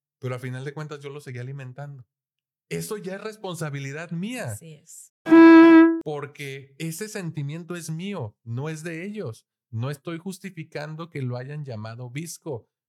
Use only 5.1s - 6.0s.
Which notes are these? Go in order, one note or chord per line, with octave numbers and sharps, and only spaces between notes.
E4